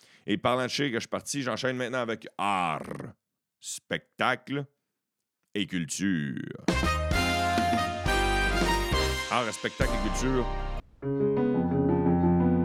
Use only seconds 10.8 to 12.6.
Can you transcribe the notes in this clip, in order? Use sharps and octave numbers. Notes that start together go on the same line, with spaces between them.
C#3
G#3
B3
F2
C#3
F3
F2
F3
B3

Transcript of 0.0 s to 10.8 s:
Et parlant de chire que je suis parti, j'enchaîne maintenant avec art, spectacle et culture. Art, spectacle et culture.